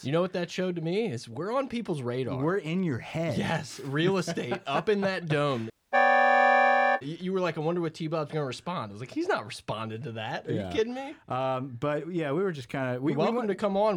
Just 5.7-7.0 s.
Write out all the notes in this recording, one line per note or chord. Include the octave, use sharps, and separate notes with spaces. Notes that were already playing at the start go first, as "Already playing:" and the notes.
B3 C#5 D5 G5